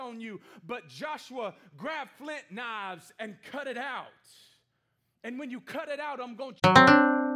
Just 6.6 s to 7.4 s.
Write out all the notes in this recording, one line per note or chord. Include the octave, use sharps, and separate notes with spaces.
F#3
C4
D4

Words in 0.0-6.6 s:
on you. But Joshua, grab flint knives and cut it out. And when you cut it out, I'm going to